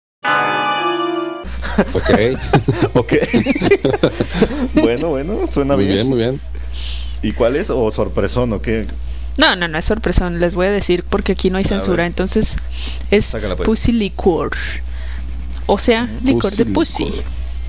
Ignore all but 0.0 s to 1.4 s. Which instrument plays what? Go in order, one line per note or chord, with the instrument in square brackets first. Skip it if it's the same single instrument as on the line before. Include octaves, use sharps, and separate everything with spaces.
[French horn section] D2 G#2 B2 [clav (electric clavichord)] D3 B3 [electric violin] D5 [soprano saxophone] G#5
[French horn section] E4 F4